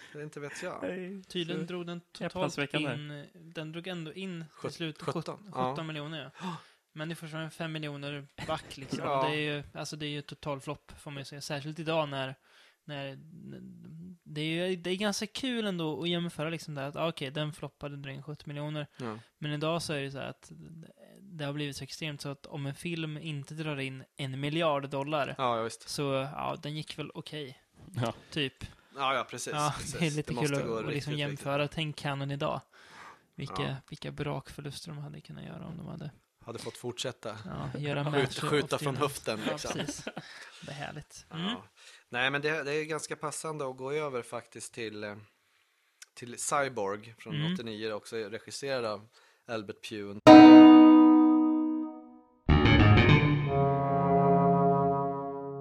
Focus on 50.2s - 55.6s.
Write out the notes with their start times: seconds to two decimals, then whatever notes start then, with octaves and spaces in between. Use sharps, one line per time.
50.27 B3 D#4
52.49 D2
52.65 A2
52.79 G#2
52.97 A#2
53.08 D3
53.44 F2 C#3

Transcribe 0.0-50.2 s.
Det inte vet jag. Nej, Tydligen så- drog den totalt in, den drog ändå in till slut 17, 17, ja. 17 miljoner. Ja. Men det är fortfarande 5 miljoner back liksom. Ja. Det är ju, alltså det är ju total flopp får man ju säga. Särskilt idag när, när det är ju det är ganska kul ändå att jämföra liksom där att ah, okej, den floppade in 70 miljoner. Ja. Men idag så är det så här att det har blivit så extremt så att om en film inte drar in en miljard dollar Ja, ja, visst. så ja, den gick väl okej. Ja. Typ. Ja, ja, precis. Ja, precis. det är lite måste kul att, att liksom riktigt, jämföra. Tänk Canon idag. Vilka, Ja. vilka brakförluster de hade kunnat göra om de hade riktigt. Hade fått fortsätta. ja, göra Skjuta, skjuta från höften Ja, liksom. precis. Det är härligt. Mm. Nej, men det, det är ganska passande att gå över faktiskt till, eh, till Cyborg från Mm. 89, också regisserad av Albert Pune.